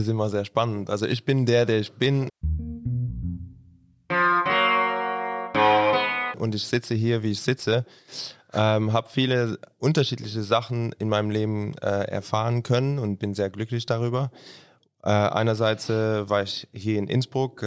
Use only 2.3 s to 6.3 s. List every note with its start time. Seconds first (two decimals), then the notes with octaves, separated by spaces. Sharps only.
2.43 D#2
2.59 A#3
2.85 B2
3.08 A#1
3.23 F2
4.10 F3
4.46 F#3 A#3
5.55 G#2
5.93 B3